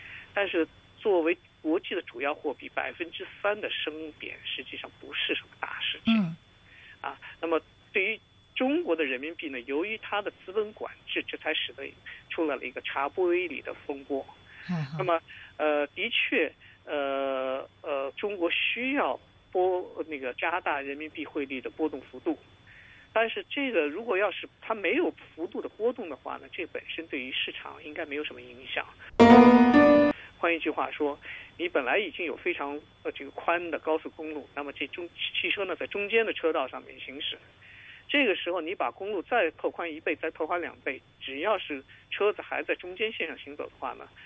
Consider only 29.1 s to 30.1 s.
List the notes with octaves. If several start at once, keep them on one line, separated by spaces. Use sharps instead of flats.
A#3
B3
D4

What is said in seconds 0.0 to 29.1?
但是作为国际的主要货币，百分之三的升贬实际上不是什么大事情。嗯。啊，那么对于。中国的人民币呢，由于它的资本管制，这才使得出来了一个茶不威里的风波。那么，呃，的确，呃呃，中国需要波那个加大人民币汇率的波动幅度，但是这个如果要是它没有幅度的波动的话呢，这本身对于市场应该没有什么影响。